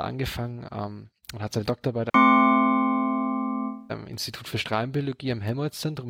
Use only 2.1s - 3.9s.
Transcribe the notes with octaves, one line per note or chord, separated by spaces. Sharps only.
A3 C4 C6 D6 C#7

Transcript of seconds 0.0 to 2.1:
angefangen, ähm, und hat seine Doktorarbeit